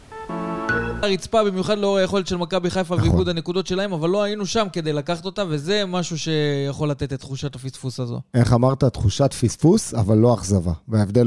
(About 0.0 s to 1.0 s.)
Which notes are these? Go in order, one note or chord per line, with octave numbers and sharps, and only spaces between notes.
A4
F3 A3 C#4 E4
A#1 A#2 A#4 G#5 E6 F#6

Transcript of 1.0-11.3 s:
הרצפה, במיוחד לאור היכולת של מכבי חיפה נכון. ואיבוד הנקודות שלהם, אבל לא היינו שם כדי לקחת אותה, וזה משהו שיכול לתת את תחושת הפספוס הזו. איך אמרת, תחושת פספוס, אבל לא אכזבה, וההבדל